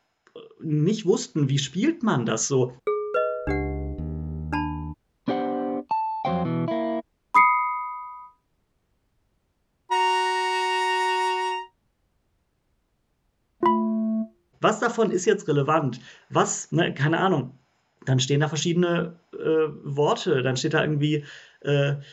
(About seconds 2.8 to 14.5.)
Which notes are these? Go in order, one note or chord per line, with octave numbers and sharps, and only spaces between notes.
G#4
B4 D#5
C#2 D4 G4 F#5
D#2
D4 A5 B5
B3 D4 G4 C5 F#5
A5
F2 F#3 A3 C5 F5 G5
B2 E3
A#3 E4
B5 D#6 C7 C#7
F#4 A#5
A3 F4 B5